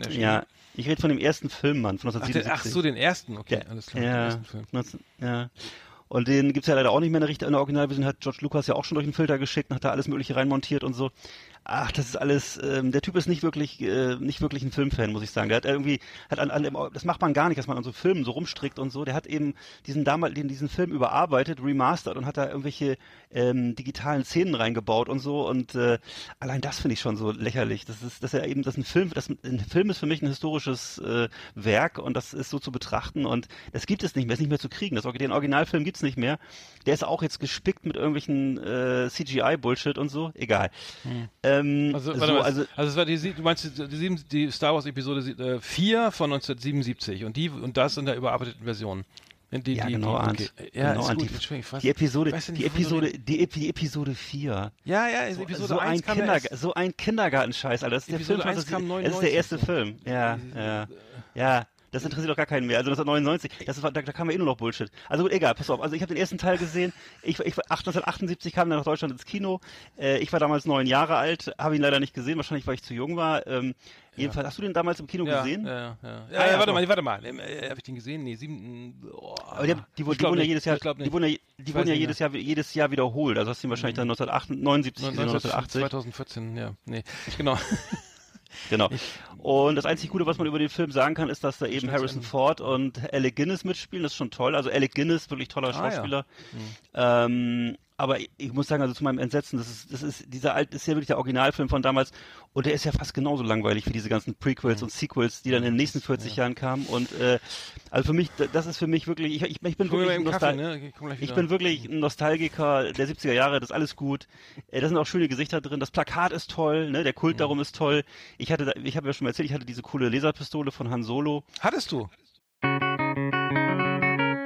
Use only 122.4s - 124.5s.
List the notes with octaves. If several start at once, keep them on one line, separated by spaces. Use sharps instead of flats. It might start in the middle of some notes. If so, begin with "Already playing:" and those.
C#3 F#4
C#3 F#4
C#3 D#4
C#3
C#3 F#4
C#3
D#4
F#3
F#4
C#3
C#3 F#4
C#4 A#4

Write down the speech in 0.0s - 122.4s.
erschienen. Ja, ich rede von dem ersten Film, Mann, von Ach, den, 1977. ach so, den ersten, okay, Ja, alles klar. den ja, ersten Film. 19, ja. Und den gibt's ja leider auch nicht mehr in der, in der Originalversion, hat George Lucas ja auch schon durch den Filter geschickt und hat da alles mögliche reinmontiert und so. Ach, das ist alles, ähm, der Typ ist nicht wirklich, äh, nicht wirklich ein Filmfan, muss ich sagen. Der hat irgendwie, hat an, an das macht man gar nicht, dass man an so Filmen so rumstrickt und so. Der hat eben diesen damals, diesen Film überarbeitet, remastert und hat da irgendwelche ähm, digitalen Szenen reingebaut und so. Und äh, allein das finde ich schon so lächerlich. Das ist, dass er eben, dass ein Film, das, ein Film ist für mich ein historisches äh, Werk und das ist so zu betrachten und das gibt es nicht mehr, ist nicht mehr zu kriegen. Das, den Originalfilm gibt's nicht mehr. Der ist auch jetzt gespickt mit irgendwelchen äh, CGI-Bullshit und so. Egal. Ähm, Also, so, warte mal, also also es war die, sie- du meinst die, die, sieben- die Star Wars Episode äh, 4 von 1977 und die und das in der überarbeiteten Version. Die, ja, die, genau, die. Ja, genau, Arndt. gut. Die, Entschuldigung, ich weiß- die Episode, weiß nicht, die Episode, die, Ep- die Episode 4. Ja, ja, ist So, Episode so 1 ein erst. so ein Kindergartenscheiß, Alter. Das ist Episode der Film, 1 kam das ist der 99, erste so. Film. Ja, ja, ja. Das interessiert doch gar keinen mehr. Also 1999, das war, da, da kam ja eh nur noch Bullshit. Also gut, egal, pass auf. Also ich habe den ersten Teil gesehen. Ich, ich, 1978 kam er nach Deutschland ins Kino. Äh, ich war damals neun Jahre alt, habe ihn leider nicht gesehen, wahrscheinlich weil ich zu jung war. Ähm, Jedenfalls, hast du den damals im Kino ja, gesehen? Ja, ja, ja. ja, Ah, ja, ja, warte mal, warte mal. Äh, Habe ich den gesehen? Nee, sieben. Oh, Aber die, die, die, ich glaub wurden ja jedes Jahr, die wurden ja, die wurden ja jedes Jahr, jedes Jahr wiederholt. Also hast du ihn wahrscheinlich dann 1979 gesehen, 1980. 2014, ja. Nee, genau. Genau. Und das einzig Gute, was man über den Film sagen kann, ist, dass da eben Harrison. Ford und Alec Guinness mitspielen. Das ist schon toll. Also Alec Guinness, wirklich toller Ah, ja. Schauspieler. Ähm, aber ich, muss sagen, also zu meinem Entsetzen, das ist, das ist, dieser alt, ist ja wirklich der Originalfilm von damals und der ist ja fast genauso langweilig wie diese ganzen Prequels und Sequels, die dann in den nächsten 40 Jahren kamen und, äh, also für mich, das ist für mich wirklich, ich, ich, ich bin Ich wirklich Nostal ne? Ich ich bin wirklich ein Nostalgiker der 70er Jahre, das ist alles gut. Äh, Da sind auch schöne Gesichter drin. Das Plakat ist toll, ne? Der Mhm. Kult darum ist toll. Ich hatte, ich habe ja schon mal erzählt, ich hatte diese coole Laserpistole von Han Solo. Hattest du?